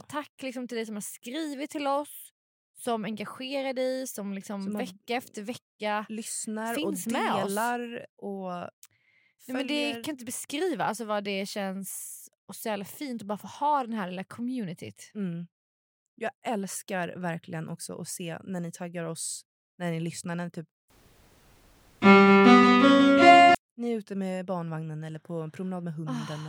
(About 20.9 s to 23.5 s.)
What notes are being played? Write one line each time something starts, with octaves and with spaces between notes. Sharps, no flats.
G3
B3
C#4
F4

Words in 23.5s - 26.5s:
ni är ute med barnvagnen eller på en promenad med hunden Ah.